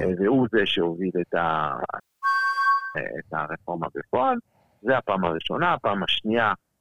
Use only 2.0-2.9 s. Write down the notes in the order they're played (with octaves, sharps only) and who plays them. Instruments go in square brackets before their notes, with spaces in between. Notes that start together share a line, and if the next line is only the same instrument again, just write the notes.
[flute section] C#6 G6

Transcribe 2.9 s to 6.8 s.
את הרפורמה בפועל. זה הפעם הראשונה. הפעם השנייה